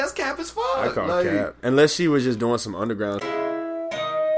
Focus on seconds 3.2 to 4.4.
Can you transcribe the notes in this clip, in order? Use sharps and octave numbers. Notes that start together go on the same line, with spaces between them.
C#3 G#3 E4 E5
D#3 G#3 D#4 D#5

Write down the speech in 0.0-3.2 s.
That's cap as fuck. I call Like- cap. Unless she was just doing some underground.